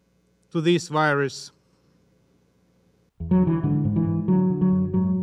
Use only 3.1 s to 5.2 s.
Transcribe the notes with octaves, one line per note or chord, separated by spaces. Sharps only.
E2
F#3
D3
E3
G#2 D3
G#2
E3
G#2
D3 F#3
D3
F#3
F#2
G#2 F#3